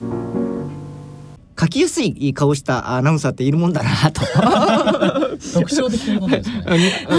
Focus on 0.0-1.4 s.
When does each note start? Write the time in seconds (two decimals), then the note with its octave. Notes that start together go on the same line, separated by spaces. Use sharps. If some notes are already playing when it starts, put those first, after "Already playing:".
Already playing: A#1 A#2 F#3 A#3 C#4
0.11 A#1
0.34 A#2 F#3 A#3 C#4
0.56 G1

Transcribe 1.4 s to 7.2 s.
書きやすい顔したアナウンサーっているもんだなと。特徴的なことですね。